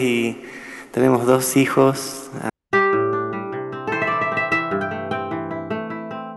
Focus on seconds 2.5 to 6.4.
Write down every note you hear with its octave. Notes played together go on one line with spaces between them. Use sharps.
G3 G4
A2
D4
G3
C3
C4
E3 A4 C5
E5
E4 D5
E5
C4
E5
E3 E5
G2
G5
A3
C4 G5
E3
E4
A3
E4
C4